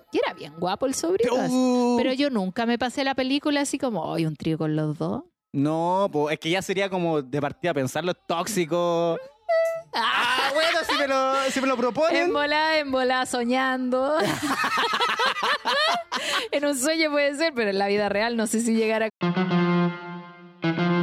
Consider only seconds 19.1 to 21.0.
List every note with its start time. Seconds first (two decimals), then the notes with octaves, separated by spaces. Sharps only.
19.23 F3
19.37 F#3
19.51 F3
20.64 E3
20.79 F3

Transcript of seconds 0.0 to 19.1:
Y era bien guapo el sobrino. Uh. Pero yo nunca me pasé la película así como, hoy un trío con los dos. No, pues es que ya sería como de partida pensarlo tóxico. Ah, bueno, si me lo, si me lo proponen. En bola, en bola, soñando. en un sueño puede ser, pero en la vida real no sé si llegar a